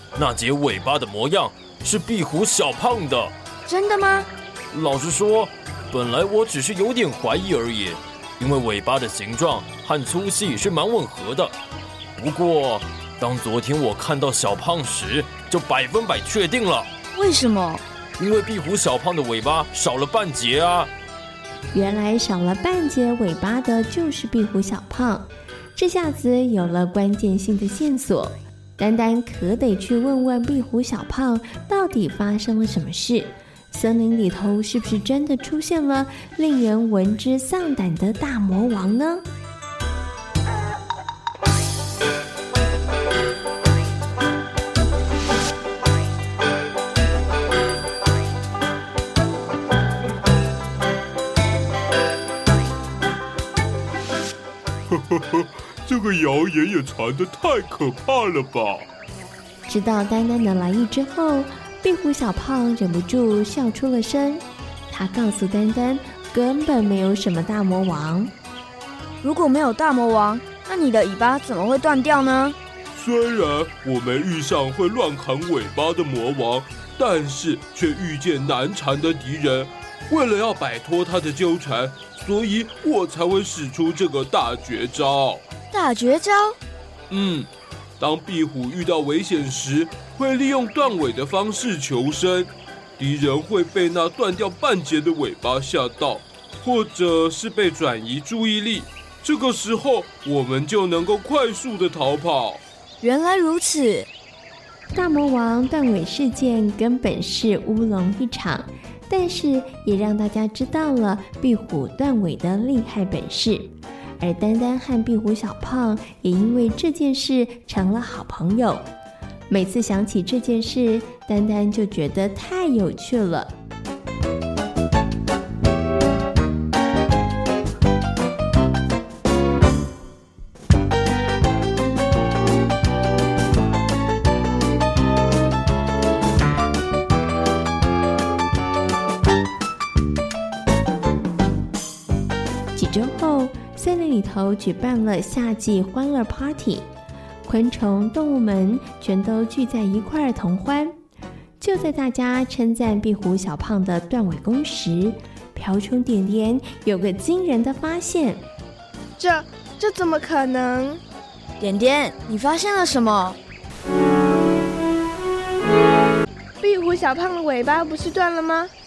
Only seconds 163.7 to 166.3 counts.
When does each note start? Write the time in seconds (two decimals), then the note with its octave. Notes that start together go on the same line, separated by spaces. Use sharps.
163.85 D3 F#3 C#4 F#4
164.30 E4
164.74 E4
165.18 F#4
165.61 E3 A3 C#4 G#4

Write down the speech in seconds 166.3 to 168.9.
壁虎小胖的尾巴不是断了吗？